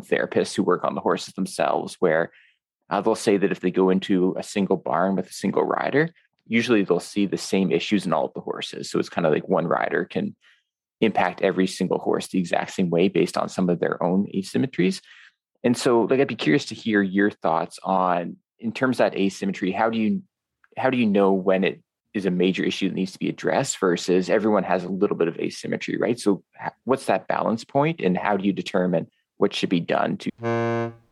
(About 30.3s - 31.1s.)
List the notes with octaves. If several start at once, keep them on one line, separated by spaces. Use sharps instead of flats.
A#2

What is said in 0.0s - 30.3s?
therapists who work on the horses themselves, where uh, they'll say that if they go into a single barn with a single rider, usually they'll see the same issues in all of the horses. So it's kind of like one rider can impact every single horse the exact same way based on some of their own asymmetries. And so, like, I'd be curious to hear your thoughts on, in terms of that asymmetry, how do you how do you know when it is a major issue that needs to be addressed versus everyone has a little bit of asymmetry, right? So, what's that balance point, and how do you determine what should be done to